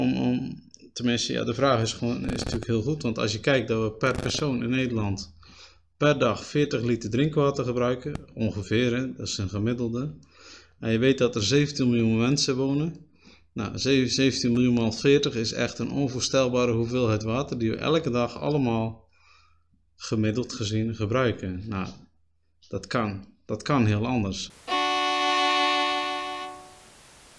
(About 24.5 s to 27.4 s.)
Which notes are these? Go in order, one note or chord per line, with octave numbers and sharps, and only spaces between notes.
D4 F#4